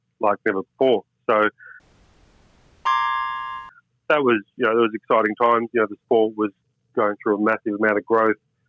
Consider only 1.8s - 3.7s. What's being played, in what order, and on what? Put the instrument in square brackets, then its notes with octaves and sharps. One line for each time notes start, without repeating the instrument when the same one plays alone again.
[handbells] A#5 C6 D6 G#6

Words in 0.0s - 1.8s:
like never before. So